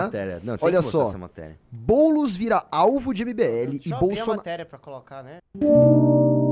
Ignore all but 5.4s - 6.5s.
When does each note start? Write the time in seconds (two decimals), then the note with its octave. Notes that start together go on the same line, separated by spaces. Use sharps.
5.55 G3
5.61 D4
5.68 A#3
5.75 C3
5.82 D#4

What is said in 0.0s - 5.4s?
matéria. Não, tem Olha que mostrar só. essa matéria. Boulos vira alvo de MBL Deixa e Bolsonaro. matéria pra colocar, né?